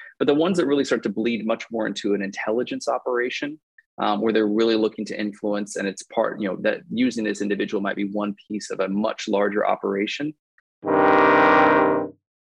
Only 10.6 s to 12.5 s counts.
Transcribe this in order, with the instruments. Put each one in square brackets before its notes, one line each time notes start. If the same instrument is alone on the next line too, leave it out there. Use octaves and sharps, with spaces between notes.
[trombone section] G2 C3 D#3